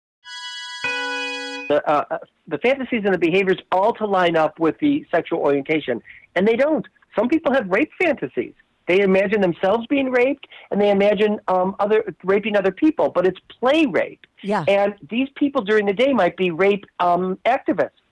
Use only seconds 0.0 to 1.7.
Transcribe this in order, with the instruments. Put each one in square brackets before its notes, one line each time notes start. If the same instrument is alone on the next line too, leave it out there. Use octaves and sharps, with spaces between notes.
[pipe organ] B5 F#6 G#6
[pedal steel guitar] C#4 B4 [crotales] D#7